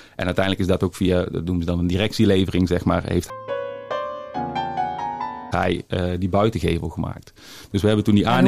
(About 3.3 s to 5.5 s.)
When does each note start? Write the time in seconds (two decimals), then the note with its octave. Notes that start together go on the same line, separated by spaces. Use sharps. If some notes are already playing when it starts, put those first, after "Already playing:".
Already playing: A2 C5
3.48 B4 C#5
3.91 C5 D5
4.34 E2 C#3 F3 A#3 C#4 F#5 G#5
4.56 G5 A5
4.77 F#5 G#5
4.98 G#5 A#5
5.20 A5 B5